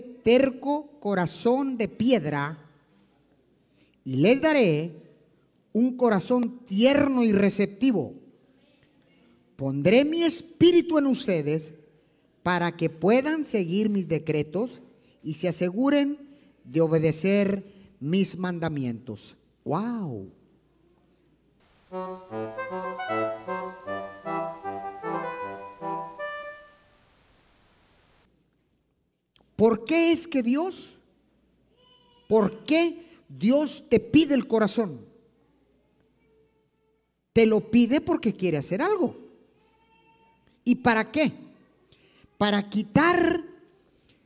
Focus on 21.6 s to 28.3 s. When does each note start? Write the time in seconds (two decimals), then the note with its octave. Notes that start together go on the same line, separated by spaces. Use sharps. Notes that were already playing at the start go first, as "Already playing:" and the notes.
21.92 F#3
22.31 A2
22.57 C5
22.70 F#3
22.83 C5
22.99 F#5
23.09 A2 E5
23.47 F#3 C5
23.86 G2 D5
24.25 E3 G3 E5
24.63 G2 G4
24.83 G4
25.03 E3 G3 A4
25.13 C5
25.22 B4
25.41 G2
25.81 E3 G3
26.19 D5